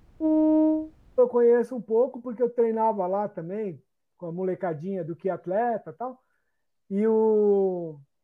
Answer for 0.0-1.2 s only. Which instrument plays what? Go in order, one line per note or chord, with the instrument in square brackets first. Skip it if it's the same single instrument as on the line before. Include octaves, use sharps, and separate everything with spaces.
[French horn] D#4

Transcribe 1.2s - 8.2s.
eu conheço um pouco, porque eu treinava lá também, com a molecadinha do que atleta e tal. E o,